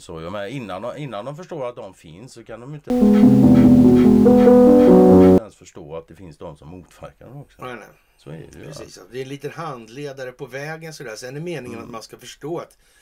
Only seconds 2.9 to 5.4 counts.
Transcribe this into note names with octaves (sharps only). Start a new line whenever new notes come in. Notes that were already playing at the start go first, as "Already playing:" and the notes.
Already playing: B3
G#3
C3
E2
E2
F#4
G#3
B3
B3
D4
F#3
F#2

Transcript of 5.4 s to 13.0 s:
ens förstå att det finns de som motverkar dem också. Nej, nej. Så är det ju. Precis. Det är en liten handledare på vägen sådär. Sen är meningen Mm. att man ska förstå att